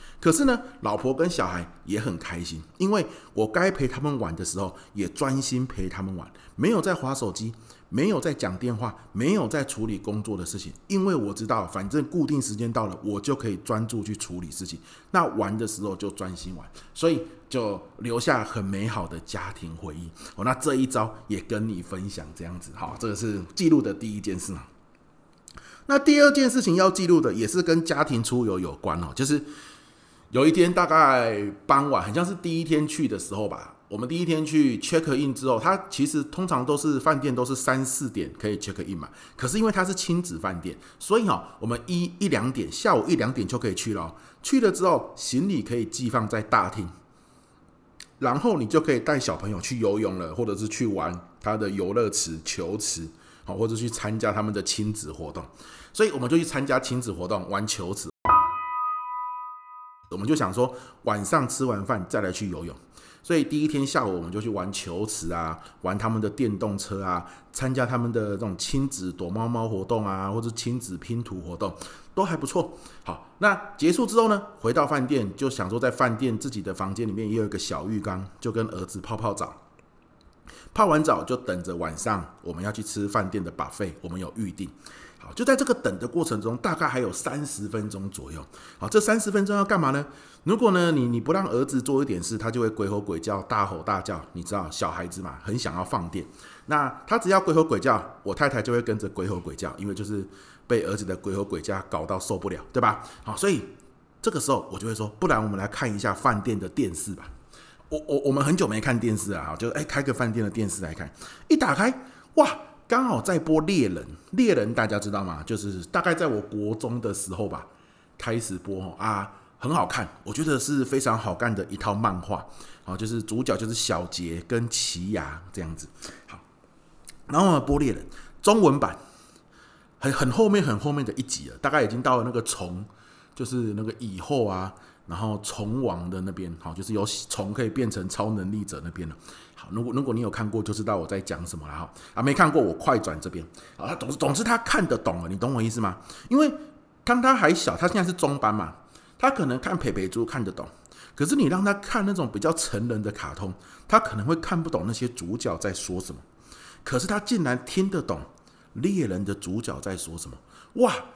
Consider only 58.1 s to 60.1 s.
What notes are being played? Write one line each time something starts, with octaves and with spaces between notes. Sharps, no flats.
B5 D#6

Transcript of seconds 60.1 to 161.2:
我们就想说，晚上吃完饭再来去游泳。所以第一天下午我们就去玩球池啊，玩他们的电动车啊，参加他们的这种亲子躲猫猫活动啊，或者亲子拼图活动，都还不错。好，那结束之后呢，回到饭店就想说，在饭店自己的房间里面也有一个小浴缸，就跟儿子泡泡澡。泡完澡就等着晚上我们要去吃饭店的 buffet，我们有预定。就在这个等的过程中，大概还有三十分钟左右。好，这三十分钟要干嘛呢？如果呢，你你不让儿子做一点事，他就会鬼吼鬼叫、大吼大叫。你知道小孩子嘛，很想要放电。那他只要鬼吼鬼叫，我太太就会跟着鬼吼鬼叫，因为就是被儿子的鬼吼鬼叫搞到受不了，对吧？好，所以这个时候我就会说，不然我们来看一下饭店的电视吧。我我我们很久没看电视了啊，就哎开个饭店的电视来看，一打开，哇！刚好在播猎人，猎人大家知道吗？就是大概在我国中的时候吧，开始播啊，很好看，我觉得是非常好看的一套漫画。好，就是主角就是小杰跟奇犽这样子。好，然后呢，播猎人中文版，很很后面很后面的一集了，大概已经到了那个虫，就是那个以后啊。然后虫王的那边，好，就是由虫可以变成超能力者那边了。好，如果如果你有看过，就知道我在讲什么了哈。啊，没看过，我快转这边。啊，总总之他看得懂了，你懂我意思吗？因为当他还小，他现在是中班嘛，他可能看佩佩猪看得懂，可是你让他看那种比较成人的卡通，他可能会看不懂那些主角在说什么。可是他竟然听得懂猎人的主角在说什么，哇！